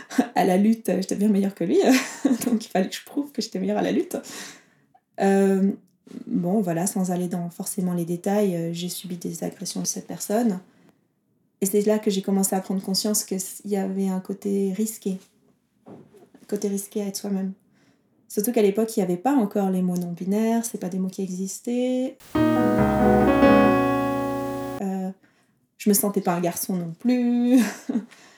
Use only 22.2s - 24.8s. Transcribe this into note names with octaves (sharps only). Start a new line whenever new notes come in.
A#2 D#4
G#3 B3
C#2
B2 G#3 B3
B2 D#4
C#4
G#3 B3 C#4
B2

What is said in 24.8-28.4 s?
Euh, je me sentais pas un garçon non plus.